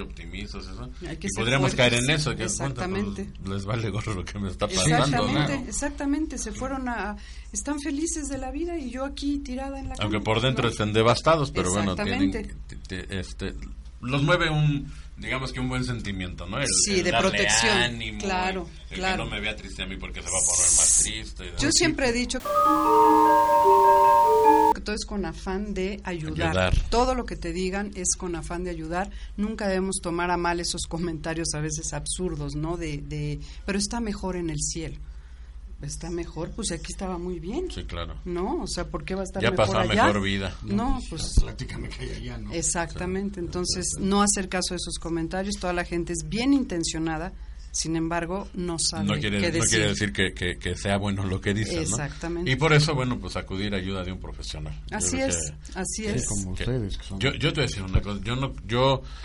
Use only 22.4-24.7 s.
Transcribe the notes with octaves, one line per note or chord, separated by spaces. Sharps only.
D5 D6
D#6
D#4 D6
C6
A4 A#5
C6
D#4 A#5
C6
A#5
D5 C6
A#5
D5 C6
A#5
G4 C6
A#5
C6
D5 A#5
C6
D5 A#5
A4
D#4 A5
A#5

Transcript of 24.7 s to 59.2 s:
que todo es con afán de ayudar. Ayudar. Todo lo que te digan es con afán de ayudar. Nunca debemos tomar a mal esos comentarios a veces absurdos, ¿no? De, de pero está mejor en el cielo. Está mejor, pues aquí estaba muy bien. Sí, claro. No, o sea, ¿por qué va a estar Ya mejor pasó a allá? mejor vida. No, pues Platícame que hay allá, ¿no? Exactamente, entonces no hacer caso a esos comentarios, toda la gente es bien intencionada, Sin embargo, no sabe no quiere, qué no decir. quiere decir que, que- que sea bueno lo que dice, ¿no? Exactamente. Y por eso, bueno, pues acudir a ayuda de un profesional. Así es, que- así Sí, es. como que- ustedes, que son... Yo, yo te voy a decir una cosa, yo no, yo